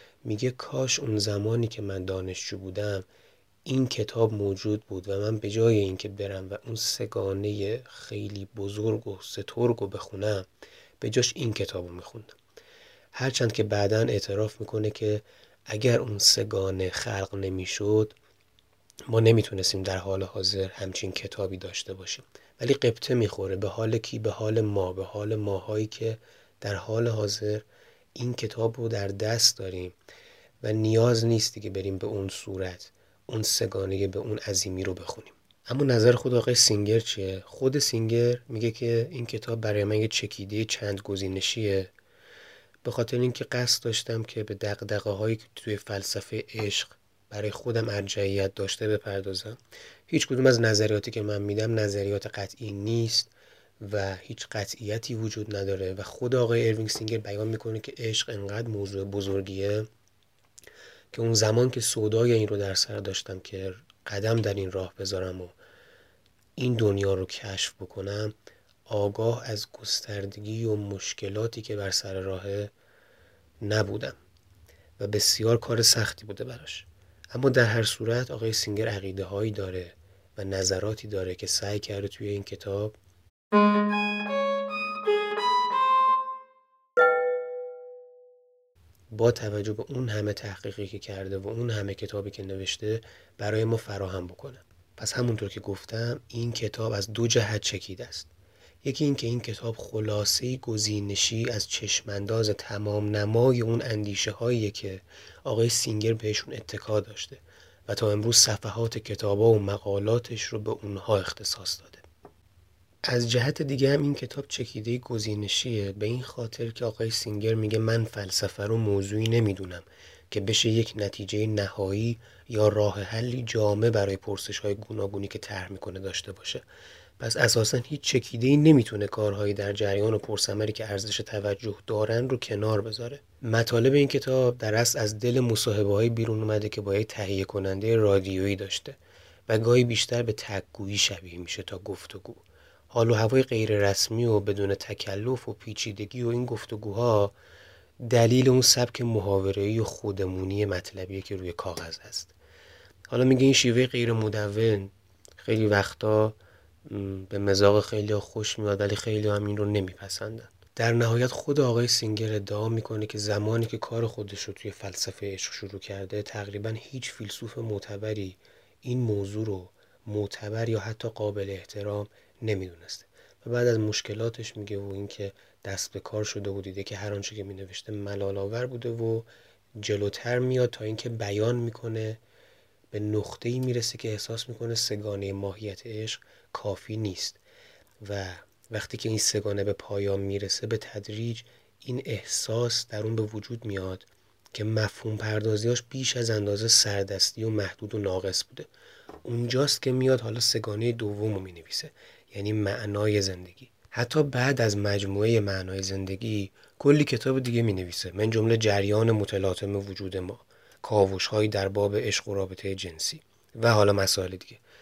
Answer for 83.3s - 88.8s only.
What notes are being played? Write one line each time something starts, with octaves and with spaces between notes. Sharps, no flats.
G#3
G#5
C#5
D#6
G#4
B5
C5
B4 D#5 G5